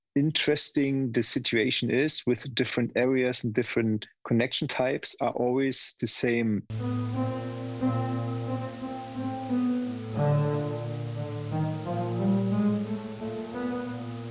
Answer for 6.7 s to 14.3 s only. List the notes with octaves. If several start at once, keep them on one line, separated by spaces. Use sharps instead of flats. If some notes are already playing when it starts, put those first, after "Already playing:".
Already playing: A2
B3
A#2 C4
A#2 C4
A#2 C4
C4
A2 C4
B3
A2
D3
A#2
A2 D3
D#3
A#2 F3
G3
A2 G#3
A3
A#2 A3
B3
A#2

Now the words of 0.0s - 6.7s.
interesting the situation is with different areas and different connection types are always the same